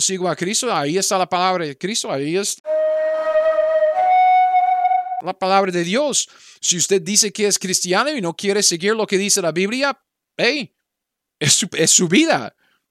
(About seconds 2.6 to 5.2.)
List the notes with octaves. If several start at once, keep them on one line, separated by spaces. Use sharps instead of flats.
D#5
F#5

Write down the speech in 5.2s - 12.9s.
la palabra de Dios. Si usted dice que es cristiano y no quiere seguir lo que dice la Biblia, hey, es su, es su vida.